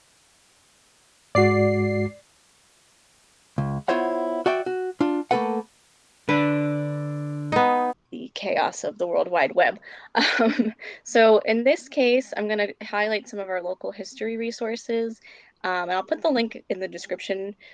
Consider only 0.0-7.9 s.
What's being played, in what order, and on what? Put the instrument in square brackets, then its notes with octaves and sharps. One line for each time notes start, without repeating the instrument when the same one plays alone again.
[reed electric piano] G#2 G#3 F#4 [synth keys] D5 C7
[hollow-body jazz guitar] C#2
B3 E4 F4 C5 C#5 F#5
F#4 D5 E5 G5
F#4
D4 F4
A3 A#3 E4 A4 B4 F#5
[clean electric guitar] D3 D4 [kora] B4
[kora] B3 D#4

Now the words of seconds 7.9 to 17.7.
the chaos of the World Wide Web. Um, so in this case, I'm going to highlight some of our local history resources. Um, and I'll put the link in the description